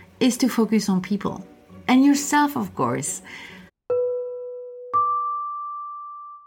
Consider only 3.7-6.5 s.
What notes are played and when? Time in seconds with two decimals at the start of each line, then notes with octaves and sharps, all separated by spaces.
3.90 B4
4.94 D6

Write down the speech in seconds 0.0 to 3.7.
is to focus on people and yourself, of course.